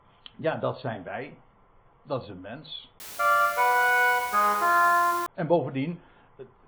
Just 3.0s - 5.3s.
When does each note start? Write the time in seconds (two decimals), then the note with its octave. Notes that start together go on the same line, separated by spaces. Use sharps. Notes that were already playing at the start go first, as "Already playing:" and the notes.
3.19 D5 F5
3.57 B4 F#5
4.33 G#3 G#4
4.61 F4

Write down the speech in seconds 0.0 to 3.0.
ja, dat zijn wij. Dat is een mens.